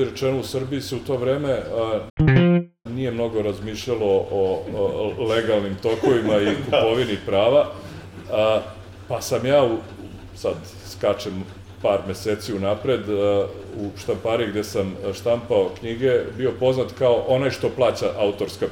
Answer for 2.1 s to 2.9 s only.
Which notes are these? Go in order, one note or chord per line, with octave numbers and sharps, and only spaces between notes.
D#3
C3
F3